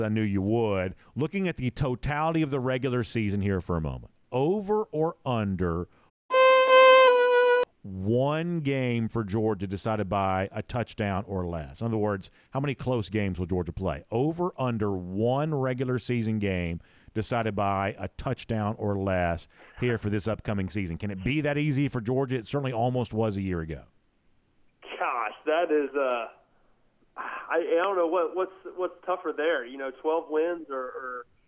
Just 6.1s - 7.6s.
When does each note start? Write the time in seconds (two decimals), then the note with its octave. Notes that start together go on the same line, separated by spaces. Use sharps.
6.32 C5
6.70 C5
7.07 B4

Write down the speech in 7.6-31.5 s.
one game for Georgia decided by a touchdown or less. In other words, how many close games will Georgia play? Over under one regular season game decided by a touchdown or less here for this upcoming season. Can it be that easy for Georgia? It certainly almost was a year ago. Gosh, that is. Uh, I, I don't know what what's what's tougher there. You know, twelve wins or, or